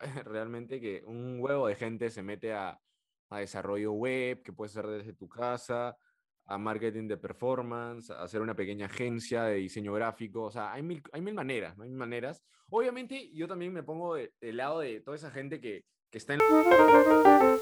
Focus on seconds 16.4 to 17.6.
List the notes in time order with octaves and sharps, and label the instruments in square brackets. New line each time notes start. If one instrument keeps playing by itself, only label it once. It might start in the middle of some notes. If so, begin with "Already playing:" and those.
Already playing: [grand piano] A4
[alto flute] D#4
F4
[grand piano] C5
[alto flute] D#4 [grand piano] A#4
[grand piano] A#4
[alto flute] D4 [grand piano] C5
[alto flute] D#4
[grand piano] A#4
[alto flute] D4 [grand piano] G4
[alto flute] C4 [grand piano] A4